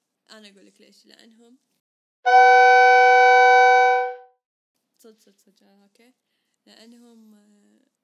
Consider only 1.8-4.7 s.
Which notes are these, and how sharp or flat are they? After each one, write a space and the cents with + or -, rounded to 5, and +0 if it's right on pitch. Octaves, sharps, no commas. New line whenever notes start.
B4 +0 F#5 +45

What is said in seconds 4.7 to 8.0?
صدق صدق صدق أوكي. لأنهم آه،